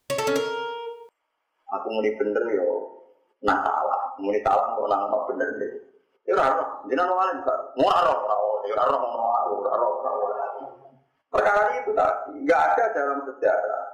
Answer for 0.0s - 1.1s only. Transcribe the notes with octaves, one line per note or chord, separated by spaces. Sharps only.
C#5
A4
C#4
A#4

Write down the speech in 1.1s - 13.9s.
Aku mau bener yo nah salah, mau salah kok nang bener deh. Ya ora roh, jenengan wong alim kan. Ora roh, ora ora roh, ora roh, ora roh. Perkara itu tadi, nggak ada dalam sejarah.